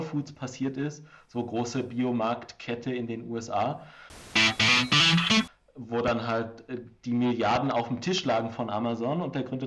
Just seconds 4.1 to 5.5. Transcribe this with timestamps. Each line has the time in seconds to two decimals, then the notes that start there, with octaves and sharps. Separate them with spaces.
4.37 A2
4.60 A2
4.68 B2
4.93 D3
5.00 E3
5.31 A3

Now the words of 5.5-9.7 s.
wo dann halt äh, die Milliarden auf dem Tisch lagen von Amazon und der Gründer